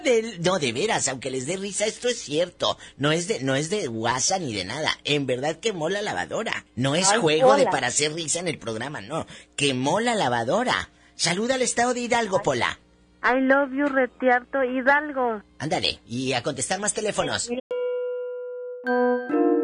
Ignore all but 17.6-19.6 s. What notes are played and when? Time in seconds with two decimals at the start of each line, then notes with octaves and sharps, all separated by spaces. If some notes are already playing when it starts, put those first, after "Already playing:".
17.71 B4
18.87 B3 G6
19.29 D4 D#4 F4 A#4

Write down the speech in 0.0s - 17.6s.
del... No, de veras, aunque les dé risa, esto es cierto. No es de, no es de guasa ni de nada. En verdad quemó la lavadora. No es Ay, juego de para hacer risa en el programa, no. Quemó la lavadora. Saluda al estado de Hidalgo, Pola. I love you, Restierto Hidalgo. Ándale, y a contestar más teléfonos.